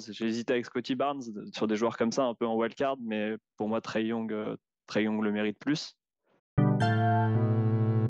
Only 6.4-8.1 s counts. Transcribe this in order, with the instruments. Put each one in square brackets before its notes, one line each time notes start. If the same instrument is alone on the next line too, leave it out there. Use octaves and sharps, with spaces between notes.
[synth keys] B2 D3 G3
[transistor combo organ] A2 [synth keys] F5 A5 G6
[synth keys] B2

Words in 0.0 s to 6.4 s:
J'ai hésité avec Scotty Barnes sur des joueurs comme ça, un peu en wildcard. Mais pour moi, Trey Young, euh, Trae Young le mérite plus.